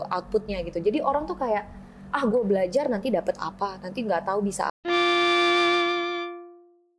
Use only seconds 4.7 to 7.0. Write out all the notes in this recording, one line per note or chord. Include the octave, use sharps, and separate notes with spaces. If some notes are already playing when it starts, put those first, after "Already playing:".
F4 D6